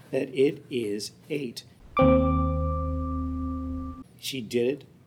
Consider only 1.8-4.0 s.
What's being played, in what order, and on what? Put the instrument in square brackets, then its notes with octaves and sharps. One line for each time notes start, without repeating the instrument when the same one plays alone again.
[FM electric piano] D#2 C4 D6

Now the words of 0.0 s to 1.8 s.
that it is eight.